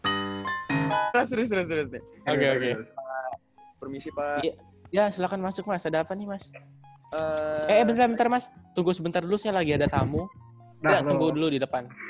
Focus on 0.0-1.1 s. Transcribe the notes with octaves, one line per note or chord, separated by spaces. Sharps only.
G2 D#6 A#6 F#7
C6 A6
G#1 C#3 A#6 D#7
D#5 G#5 A5 B5 F#6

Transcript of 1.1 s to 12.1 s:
lah serius serius serius deh Oke, oke. permisi Pak Iya. Ya, silakan masuk, Mas. Ada apa nih, Mas? Eh, Eh, bentar, bentar, Mas. Tunggu sebentar dulu, saya lagi ada tamu. Nah, Ya, tunggu dulu di depan.